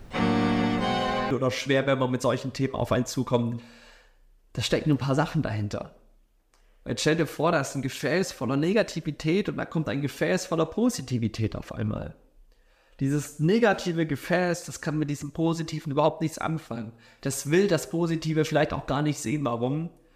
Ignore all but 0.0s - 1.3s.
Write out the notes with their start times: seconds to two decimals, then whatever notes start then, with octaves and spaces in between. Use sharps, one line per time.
0.11 A2 F#3 A#3 D4 F#5
0.80 B2 G#3 C4 F#5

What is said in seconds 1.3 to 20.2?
oder schwer, wenn man mit solchen Themen auf einen zukommt? Da stecken ein paar Sachen dahinter. Jetzt stell dir vor, da ist ein Gefäß voller Negativität und da kommt ein Gefäß voller Positivität auf einmal. Dieses negative Gefäß, das kann mit diesem Positiven überhaupt nichts anfangen. Das will das Positive vielleicht auch gar nicht sehen. Warum?